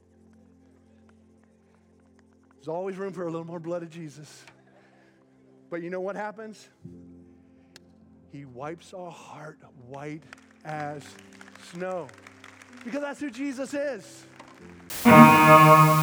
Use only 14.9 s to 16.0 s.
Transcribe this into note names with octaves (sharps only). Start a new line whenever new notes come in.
D#3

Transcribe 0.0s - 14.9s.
There's always room for a little more blood of Jesus. But you know what happens? He wipes our heart white as snow. Because that's who Jesus is.